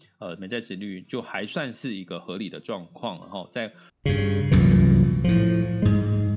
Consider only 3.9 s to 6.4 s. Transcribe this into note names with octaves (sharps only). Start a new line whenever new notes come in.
G2 C#3
C2 F#2 A#2 E3
A2 F3
G#2 G#3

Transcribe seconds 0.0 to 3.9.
呃美债殖率就还算是一个合理的状况，然后在